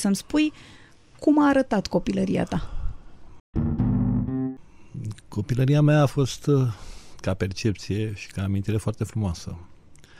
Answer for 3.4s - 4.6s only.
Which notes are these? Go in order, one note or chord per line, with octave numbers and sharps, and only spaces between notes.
F#1 D#2 A2
G1 A#2 G3 B3
C3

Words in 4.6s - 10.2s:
Copilăria mea a fost uh, ca percepție și ca amintire foarte frumoasă.